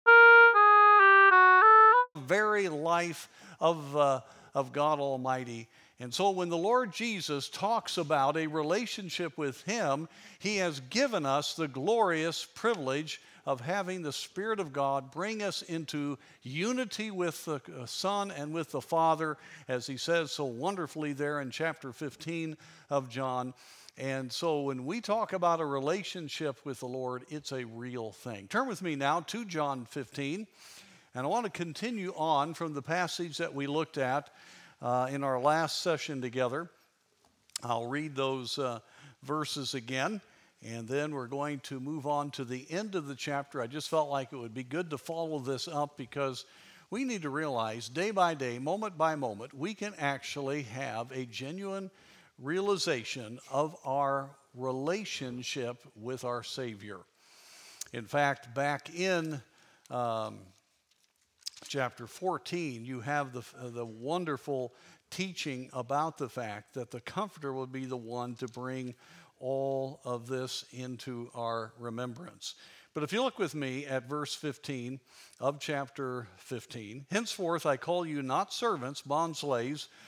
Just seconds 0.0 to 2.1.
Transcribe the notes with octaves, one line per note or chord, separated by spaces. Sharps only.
A#4
G#4
G4
F#4
A4
B4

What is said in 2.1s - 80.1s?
very life of, uh, of God Almighty. And so when the Lord Jesus talks about a relationship with Him, He has given us the glorious privilege of having the Spirit of God bring us into unity with the uh, Son and with the Father, as he says so wonderfully there in chapter 15 of John. And so when we talk about a relationship with the Lord, it's a real thing. Turn with me now to John 15. And I want to continue on from the passage that we looked at uh, in our last session together. I'll read those uh, verses again. And then we're going to move on to the end of the chapter. I just felt like it would be good to follow this up because we need to realize day by day, moment by moment, we can actually have a genuine realization of our relationship with our Savior. In fact, back in um, chapter 14, you have the, the wonderful teaching about the fact that the Comforter will be the one to bring all of this into our remembrance. But if you look with me at verse 15 of chapter 15, henceforth I call you not servants, bondslaves,